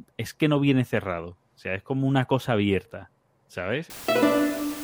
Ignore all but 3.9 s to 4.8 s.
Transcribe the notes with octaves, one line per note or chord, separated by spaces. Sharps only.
E5
B4
D4